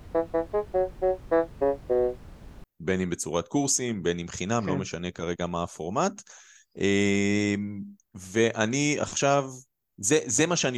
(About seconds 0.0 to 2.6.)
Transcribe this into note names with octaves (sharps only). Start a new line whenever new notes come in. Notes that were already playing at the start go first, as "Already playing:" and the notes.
E3
E3
G#3
F#3
F#3
E3
C#3
B2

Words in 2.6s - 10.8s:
בין אם בצורת קורסים, בין אם חינם, לא כן. לא משנה כרגע מה הפורמט. אמ, ואני עכשיו, זה, זה מה שאני